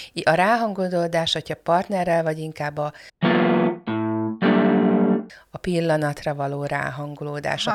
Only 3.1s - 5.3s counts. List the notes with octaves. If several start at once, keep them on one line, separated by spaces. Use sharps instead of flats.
E3 F#3 A#3 B3 D#4 F4
A2
F#3 G3 A3 A#3 D4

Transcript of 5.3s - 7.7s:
a pillanatra való ráhangolódás, Aha.